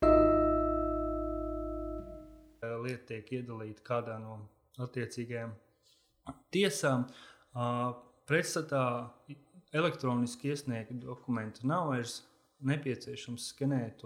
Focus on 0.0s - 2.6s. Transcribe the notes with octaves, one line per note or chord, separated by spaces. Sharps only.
G#1 D#4 F4 D#5 E5 E6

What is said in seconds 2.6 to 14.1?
lieta tiek iedalīta kādā no attiecīgajām tiesām. Pretstatā elektroniski iesniegta dokumenta nav vairs nepieciešams skenēt.